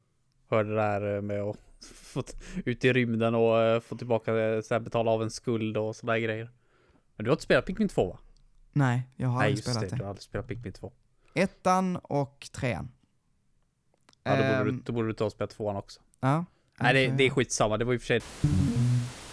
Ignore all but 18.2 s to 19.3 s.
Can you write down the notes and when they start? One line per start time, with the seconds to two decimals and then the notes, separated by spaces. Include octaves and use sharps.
18.44 D3
18.52 F#2
18.60 C#3
18.68 A#3
18.75 B2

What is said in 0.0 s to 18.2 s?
hörde det där med att få ut i rymden och eh, få tillbaka, eh, så här, betala av en skuld och sådana grejer. Men du har inte spelat Pikmin 2 va? Nej, jag har Nej aldrig spelat det, det. du har aldrig spelat Pikmin 2. Ettan och trean. Ja, då borde, du, Ehm, då borde du ta och spela tvåan också. ja. Nej, det, det är skitsamma. Det var i och för sig